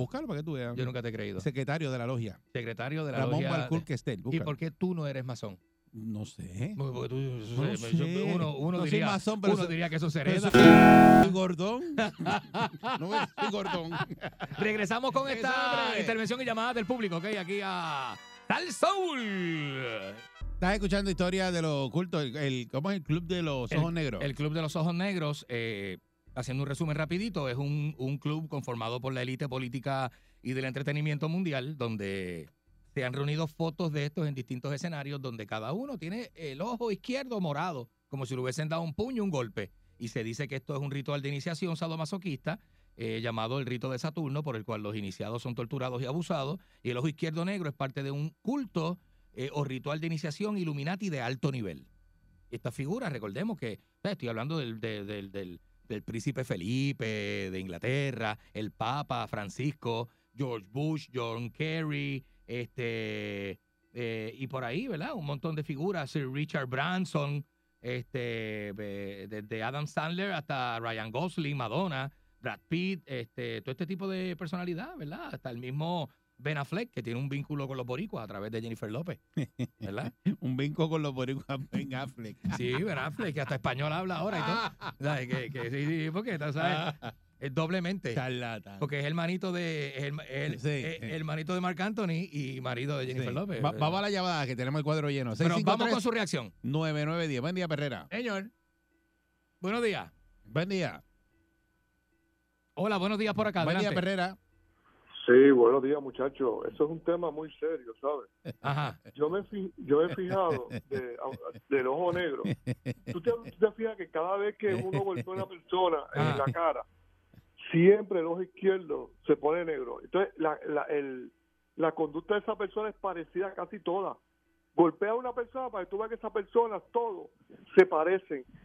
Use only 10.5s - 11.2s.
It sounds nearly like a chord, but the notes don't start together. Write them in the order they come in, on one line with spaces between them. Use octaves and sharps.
B2 G#3 E3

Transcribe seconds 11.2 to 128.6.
soy gordón. no soy gordón. Regresamos con esta intervención y llamada del público, ¿ok? Aquí a Tal Soul. Estás escuchando historia de lo oculto, el, el- ¿cómo es el club de los ojos negros? El Club de los Ojos Negros, eh, haciendo un resumen rapidito, es un, un club conformado por la élite política y del entretenimiento mundial, donde se han reunido fotos de estos en distintos escenarios, donde cada uno tiene el ojo izquierdo morado, como si le hubiesen dado un puño, un golpe. Y se dice que esto es un ritual de iniciación sadomasoquista, eh, llamado el rito de Saturno, por el cual los iniciados son torturados y abusados, y el ojo izquierdo negro es parte de un culto eh, o ritual de iniciación Illuminati de alto nivel. Esta figura, recordemos que eh, estoy hablando del, de- del, del- del príncipe Felipe de Inglaterra, el Papa Francisco, George Bush, John Kerry, este eh, y por ahí, ¿verdad? Un montón de figuras, Sir Richard Branson, este, eh, desde Adam Sandler hasta Ryan Gosling, Madonna, Brad Pitt, este, todo este tipo de personalidad, ¿verdad? Hasta el mismo Ben Affleck, que tiene un vínculo con los boricuas a través de Jennifer López, ¿verdad? Un vinco con los boricuas Ben Affleck. Sí, Ben Affleck, que hasta español habla ahora y todo. ¿Sabes? Que, que sí, sí, porque ¿sabes? Es doblemente. Charlatán. Porque es el manito de es el, el- Sí, es sí. el manito de Marc Anthony y marido de Jennifer Sí. López. Va- vamos a la llamada, que tenemos el cuadro lleno. Pero vamos 653 con su reacción. 9910. Buen día, Perrera. Señor. Buenos días. Buen día. Hola, buenos días por acá. Buen día. Perrera. Sí, buenos días, muchachos. Eso es un tema muy serio, ¿sabes? Ajá. Yo me, fi- yo he fijado de- del ojo negro. ¿Tú te, tú te fijas que cada vez que uno golpea a una persona en la cara, siempre el ojo izquierdo se pone negro. Entonces, la, la, el, la conducta de esa persona es parecida a casi toda. Golpea a una persona para que tú veas que esas personas, todos, se parecen.